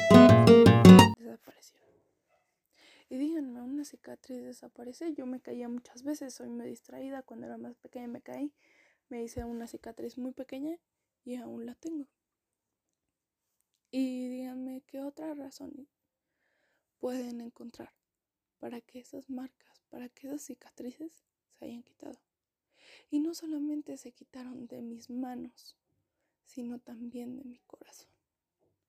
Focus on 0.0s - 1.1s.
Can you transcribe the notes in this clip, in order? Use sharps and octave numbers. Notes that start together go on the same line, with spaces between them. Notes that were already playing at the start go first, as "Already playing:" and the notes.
Already playing: E5
G#3 B3
A#2
A#3
A#2
F#3 B3
A#5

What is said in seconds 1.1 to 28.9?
desaparecieron. Y díganme, una cicatriz desaparece. Yo me caía muchas veces, soy muy distraída. Cuando era más pequeña me caí, me hice una cicatriz muy pequeña y aún la tengo. Y díganme qué otra razón pueden encontrar para que esas marcas, para que esas cicatrices se hayan quitado. Y no solamente se quitaron de mis manos, sino también de mi corazón.